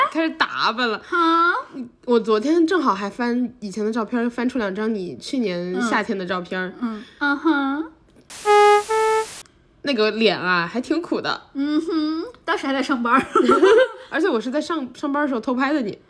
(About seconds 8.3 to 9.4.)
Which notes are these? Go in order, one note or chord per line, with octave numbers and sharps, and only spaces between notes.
G#4
A4